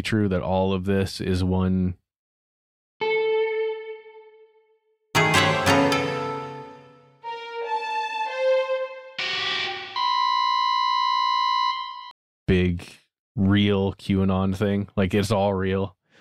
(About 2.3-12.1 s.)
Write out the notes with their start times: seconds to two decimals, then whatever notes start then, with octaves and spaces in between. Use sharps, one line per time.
3.01 A4
5.15 D#3 A3 G#4
5.34 G4 C5 C#5 E5 F#5
5.66 C#3 B3 A4 A#5
5.92 A4
7.24 A#4
7.65 A5
8.29 C5
9.19 F#4 G4
9.96 B5 C6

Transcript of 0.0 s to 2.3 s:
true that all of this is one